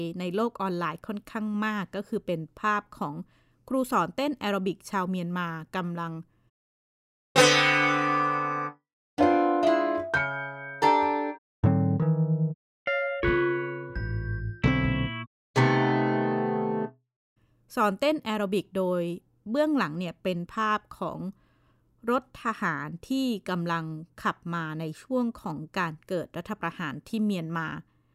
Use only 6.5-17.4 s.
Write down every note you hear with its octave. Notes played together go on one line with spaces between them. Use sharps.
D3 B3 C4
B3 C4 D4 F4
G#3 E4 E5
C#3 G6 C#7
D4 G4 A4 A#5
G#2 D3 F#3 C4
D#3 E3
C#5 F5
C#3 C4 F4 B4 C#5
A1 G#2 G6
B1 F#2 D3 C4 E4 C#6
A#2
C3 D#3 A3 B3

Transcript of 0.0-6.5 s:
ในโลกออนไลน์ค่อนข้างมาก ก็คือเป็นภาพของครูสอนเต้นแอโรบิกชาวเมียนมากำลัง